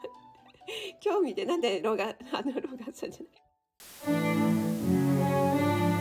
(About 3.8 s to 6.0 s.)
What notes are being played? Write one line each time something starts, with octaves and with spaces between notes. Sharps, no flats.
A2 E3 D4
F#2 C#3 F#3
C#4
G#2 F3 D4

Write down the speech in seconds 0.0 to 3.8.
興味でなんでローガン、あの、ローガンさんじゃない？